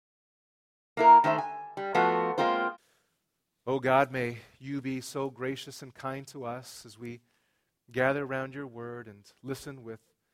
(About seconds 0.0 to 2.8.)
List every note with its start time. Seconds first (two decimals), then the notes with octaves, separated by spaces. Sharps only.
0.97 A#3 E4 A#4
1.24 D#3 A3 C5 E5
1.38 G#5
1.77 G3
1.94 F3 A3 B3 F4 F#4
2.38 G#3 A#3 C4 F4 C5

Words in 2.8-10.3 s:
Oh God, may you be so gracious and kind to us as we gather around your word and listen with